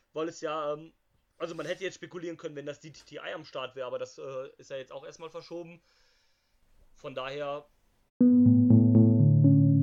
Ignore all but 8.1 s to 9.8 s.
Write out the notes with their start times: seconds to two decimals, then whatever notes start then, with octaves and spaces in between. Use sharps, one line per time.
8.21 B3
8.46 A2
8.70 A2
8.95 A2
9.20 D3
9.44 C#4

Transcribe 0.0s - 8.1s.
weil es ja, ähm, also man hätte jetzt spekulieren können, wenn das DTTI am Start wäre, aber das äh, ist ja jetzt auch erstmal verschoben. Von daher,